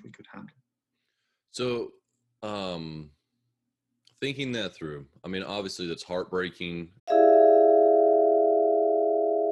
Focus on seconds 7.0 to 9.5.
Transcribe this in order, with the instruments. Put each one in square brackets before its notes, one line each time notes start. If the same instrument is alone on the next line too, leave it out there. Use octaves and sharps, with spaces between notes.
[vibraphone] E4 G4 G#4 D5 E5 F5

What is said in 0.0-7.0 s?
we could handle. So, um, thinking that through, I mean, obviously that's heartbreaking